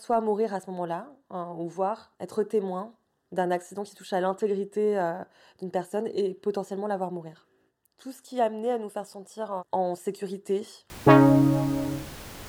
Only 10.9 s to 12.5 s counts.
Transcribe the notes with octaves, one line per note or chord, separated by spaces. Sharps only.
C#3 C#4 D#4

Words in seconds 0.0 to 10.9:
soit mourir à ce moment-là, hein, ou voir être témoin d'un accident qui touche à l'intégrité euh, d'une personne et potentiellement la voir mourir. Tout ce qui amené à nous faire sentir en sécurité,